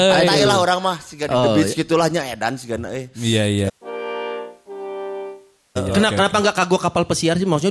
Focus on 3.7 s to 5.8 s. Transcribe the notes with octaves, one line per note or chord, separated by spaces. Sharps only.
F3 A#3 D4 G4 A#4
C3 G3 D4 G4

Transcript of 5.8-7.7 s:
iya, Kenapa, oke. kenapa nggak kagok kapal pesiar sih? Maksudnya